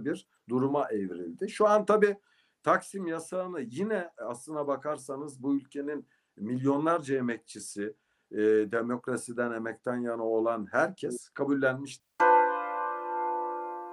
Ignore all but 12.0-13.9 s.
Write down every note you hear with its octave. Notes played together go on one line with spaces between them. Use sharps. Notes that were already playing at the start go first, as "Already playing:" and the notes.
D4 F4 B4 C5